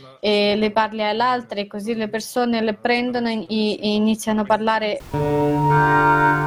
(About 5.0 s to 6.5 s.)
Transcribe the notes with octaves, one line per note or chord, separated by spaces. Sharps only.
D3 A#5
D3 F4 G4 F#5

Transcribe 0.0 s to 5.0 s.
eh, le parli all'altra e così le persone le prendono e, e iniziano a parlare,